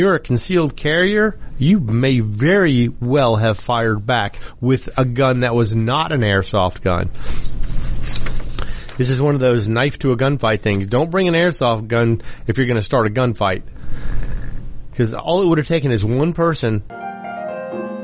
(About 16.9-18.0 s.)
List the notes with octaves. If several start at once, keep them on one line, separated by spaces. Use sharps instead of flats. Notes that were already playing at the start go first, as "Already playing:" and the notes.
Already playing: A#2 G3 A#3 F5
G5
F5
D#5
C5
A#2 G#3 C5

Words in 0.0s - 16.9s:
you're a concealed carrier, you may very well have fired back with a gun that was not an airsoft gun. This is one of those knife to a gunfight things. Don't bring an airsoft gun if you're going to start a gunfight. Because all it would have taken is one person,